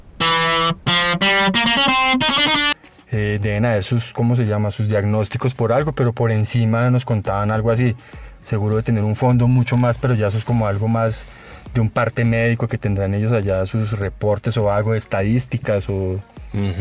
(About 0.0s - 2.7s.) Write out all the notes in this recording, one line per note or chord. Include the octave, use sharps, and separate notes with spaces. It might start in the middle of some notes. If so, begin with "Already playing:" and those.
E3
F3
G3
A#3
A#3
C#4
C4
D#4
C#4
D4
D#4
D4